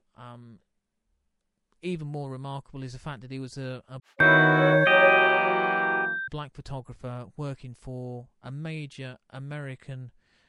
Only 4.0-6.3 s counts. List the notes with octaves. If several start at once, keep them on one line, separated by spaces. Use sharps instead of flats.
D#3 B3 E4 F#4 C#5 G6
E3 F#3 A#3 G4 D#5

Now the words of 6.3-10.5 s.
black photographer working for a major American